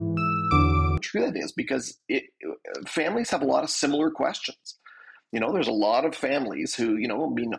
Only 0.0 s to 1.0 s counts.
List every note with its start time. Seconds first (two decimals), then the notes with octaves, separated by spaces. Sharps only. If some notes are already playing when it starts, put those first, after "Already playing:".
Already playing: G#2 E3
0.17 E6
0.51 E2 D3 F#3 D6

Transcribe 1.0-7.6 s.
true that is because it, families have a lot of similar questions. You know, there's a lot of families who, you know, I mean,